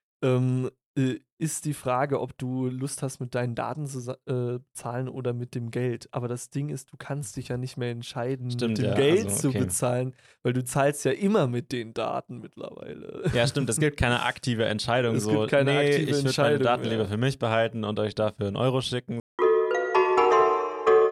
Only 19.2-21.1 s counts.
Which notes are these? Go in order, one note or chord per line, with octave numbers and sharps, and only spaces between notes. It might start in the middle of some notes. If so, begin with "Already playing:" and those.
F4 F#4 A4 D#5
B4 F5
F#4 G#4 D#5 A5 B5
D#4 G4 A#4 F#5 G#5 B5
A4 C#5 E5 F#5 C6
F#4 G#4 A4 C#5 D#5 F#5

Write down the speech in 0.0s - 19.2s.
ähm, äh, ist die Frage, ob du Lust hast, mit deinen Daten zu äh, zahlen oder mit dem Geld. Aber das Ding ist, du kannst dich ja nicht mehr entscheiden, Stimmt, mit dem ja, Geld also, zu okay. bezahlen, weil du zahlst ja immer mit den Daten mittlerweile. Ja, stimmt, es gibt keine aktive Entscheidung. Es so, gibt keine nee, aktive ich würde meine Daten ja. lieber für mich behalten und euch dafür einen Euro schicken.